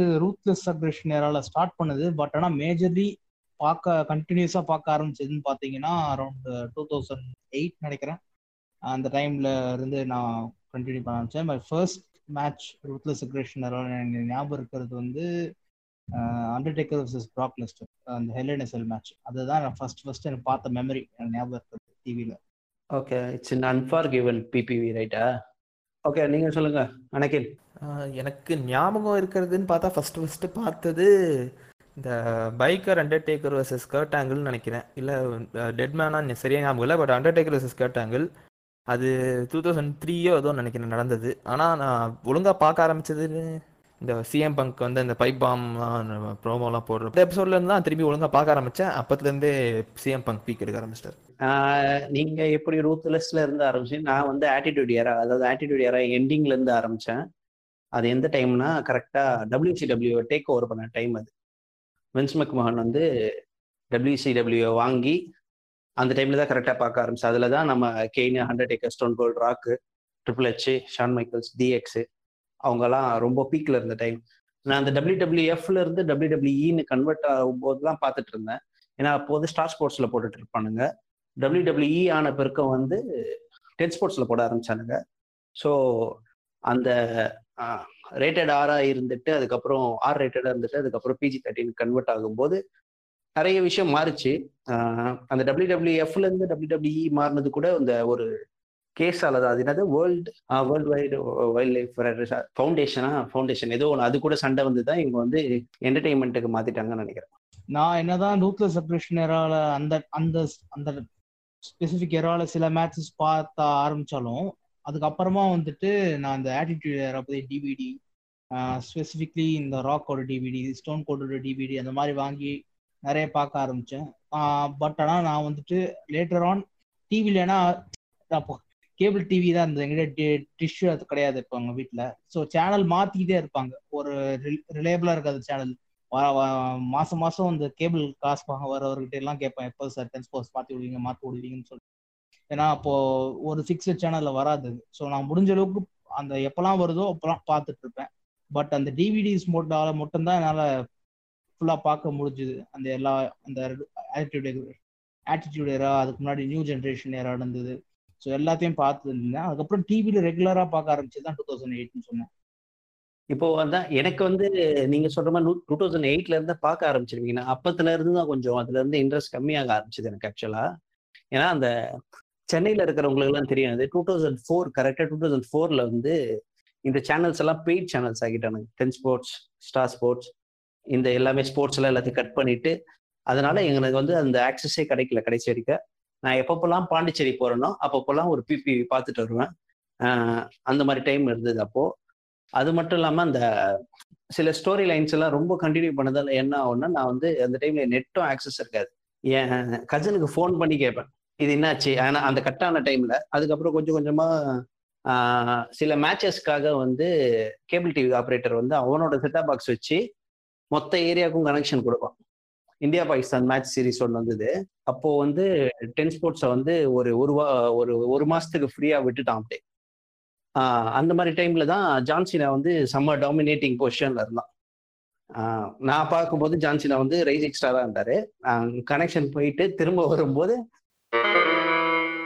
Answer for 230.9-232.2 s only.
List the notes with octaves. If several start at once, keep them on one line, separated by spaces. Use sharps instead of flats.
A#2
G#3
F3
E3